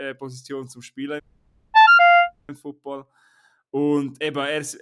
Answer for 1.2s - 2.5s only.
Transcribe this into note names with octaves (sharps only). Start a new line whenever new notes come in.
A5
F6
F5